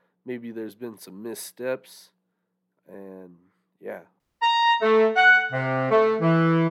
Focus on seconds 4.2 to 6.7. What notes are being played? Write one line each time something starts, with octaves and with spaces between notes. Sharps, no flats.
A#5
A3
F#5
C3
A3
E3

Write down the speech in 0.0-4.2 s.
maybe there's been some missteps, and yeah,